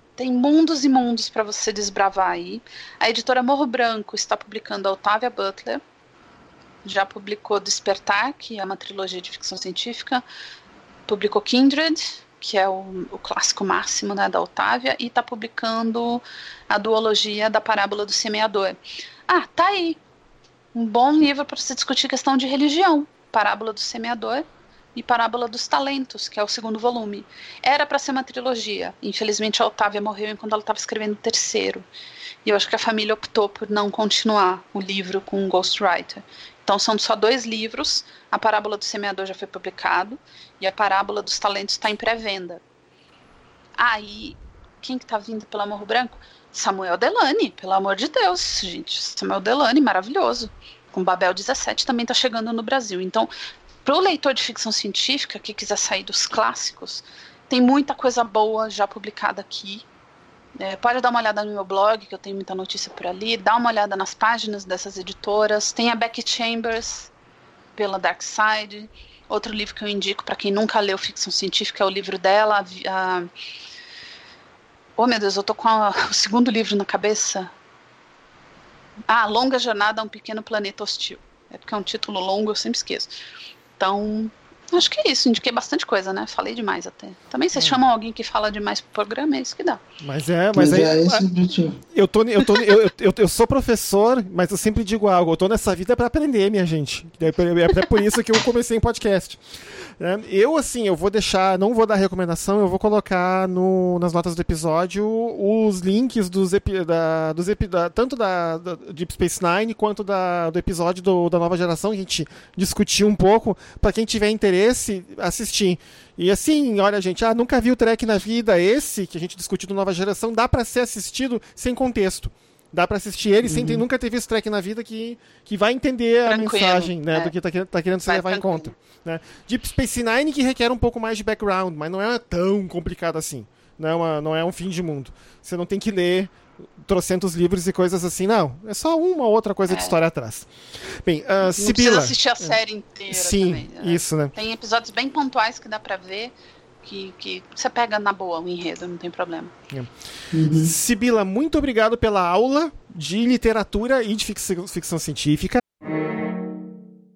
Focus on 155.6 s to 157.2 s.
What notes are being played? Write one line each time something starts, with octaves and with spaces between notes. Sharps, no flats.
D#3 F#3 A3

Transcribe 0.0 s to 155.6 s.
tem mundos e mundos para você desbravar aí. A editora Morro Branco está publicando a Otávia Butler. Já publicou Despertar, que é uma trilogia de ficção científica. Publicou Kindred, que é o, o clássico máximo né, da Otávia. E está publicando a duologia da Parábola do Semeador. Ah, tá aí. Um bom livro para você discutir questão de religião. Parábola do Semeador e Parábola dos Talentos, que é o segundo volume. Era para ser uma trilogia. Infelizmente a Otávia morreu enquanto ela estava escrevendo o terceiro. E eu acho que a família optou por não continuar o livro com um ghostwriter. Então são só dois livros. A Parábola do Semeador já foi publicado e a Parábola dos Talentos está em pré-venda. Aí, ah, quem que tá vindo pelo Amor Branco? Samuel Delany, pelo amor de Deus, gente. Samuel Delany, maravilhoso. Com Babel 17 também está chegando no Brasil. Então, para o leitor de ficção científica que quiser sair dos clássicos, tem muita coisa boa já publicada aqui. É, pode dar uma olhada no meu blog, que eu tenho muita notícia por ali. Dá uma olhada nas páginas dessas editoras. Tem a Becky Chambers, pela Dark Side. Outro livro que eu indico para quem nunca leu ficção científica é o livro dela. A... Oh, meu Deus, eu tô com a... o segundo livro na cabeça. Ah, Longa Jornada a um Pequeno Planeta Hostil. É porque é um título longo, eu sempre esqueço. Então, acho que é isso. Indiquei bastante coisa, né? Falei demais até. Também vocês é. chamam alguém que fala demais pro programa, é isso que dá. Mas é, mas, mas aí, é esse objetivo. Eu, tô, eu, tô, eu, eu, eu, sou professor, mas eu sempre digo algo. Eu tô nessa vida para aprender, minha gente. É, é por isso que eu comecei em podcast. É, eu, assim, eu vou deixar, não vou dar recomendação, eu vou colocar no, nas notas do episódio os links dos, epi, da, dos epi, da, tanto da, da, Deep Space Nine quanto da, do episódio do, da nova geração, que a gente discutiu um pouco, para quem tiver interesse, assistir. E assim, olha, gente, ah, nunca vi o Trek na vida, esse que a gente discutiu do nova geração, dá para ser assistido sem contexto. Dá para assistir ele uhum. sem ter, nunca ter visto Trek na vida que, que vai entender tranquilo, a mensagem né, é. do que tá, tá querendo se vai levar tranquilo. em conta. Né? Deep Space Nine que requer um pouco mais de background, mas não é tão complicado assim. Não é, uma, não é um fim de mundo. Você não tem que ler trocentos livros e coisas assim, não. É só uma ou outra coisa é. de história atrás. Bem, uh, Não precisa assistir a série inteira Sim, também, né? isso, né? Tem episódios bem pontuais que dá pra ver que, que você pega na boa o enredo, não tem problema. É. Uhum. Sibila, muito obrigado pela aula de literatura e de ficção, ficção científica.